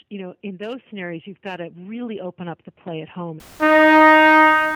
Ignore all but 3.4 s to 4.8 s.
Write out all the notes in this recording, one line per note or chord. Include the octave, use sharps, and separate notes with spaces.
D#4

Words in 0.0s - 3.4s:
You know in those scenarios you've got to really open up the play at home